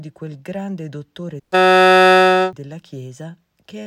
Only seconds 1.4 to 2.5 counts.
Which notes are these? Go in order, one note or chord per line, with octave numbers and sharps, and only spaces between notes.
F#3